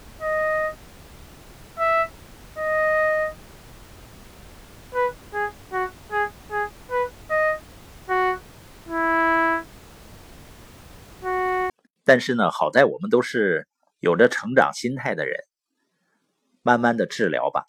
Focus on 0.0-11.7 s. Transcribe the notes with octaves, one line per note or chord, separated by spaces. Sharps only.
D#5
E5
D#5
B4
G#4
F#4
G#4
G#4
B4
D#5
F#4
E4
F#4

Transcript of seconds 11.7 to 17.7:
但是呢，好在我们都是有着成长心态的人。慢慢的治疗吧。